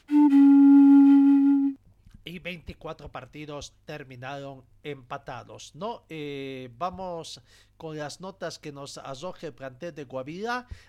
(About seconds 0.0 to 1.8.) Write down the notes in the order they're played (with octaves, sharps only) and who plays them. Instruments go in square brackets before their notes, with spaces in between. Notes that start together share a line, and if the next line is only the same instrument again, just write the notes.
[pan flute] D4
C#4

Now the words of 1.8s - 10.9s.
y 24 partidos terminaron empatados. ¿no? Eh, vamos con las notas que nos arroja el plantel de Guavirá.